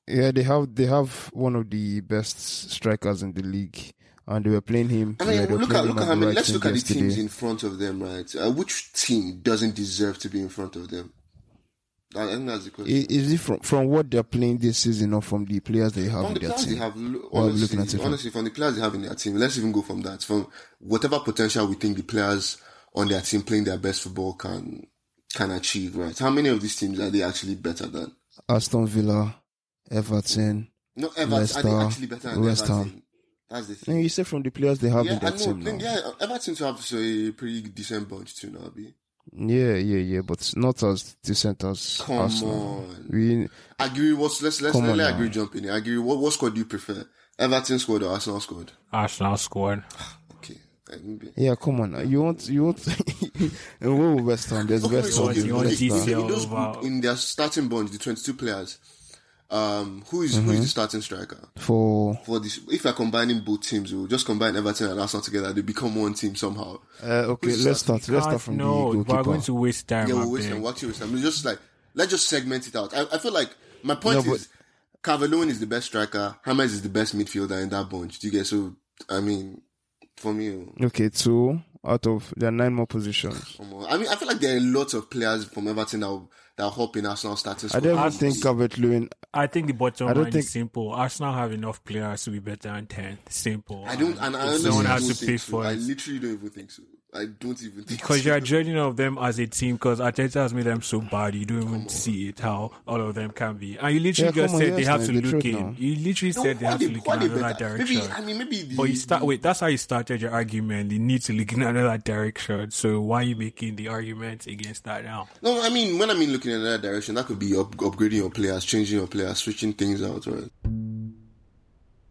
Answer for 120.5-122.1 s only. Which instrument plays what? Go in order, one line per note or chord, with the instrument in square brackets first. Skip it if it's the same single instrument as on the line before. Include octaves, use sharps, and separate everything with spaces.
[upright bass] A2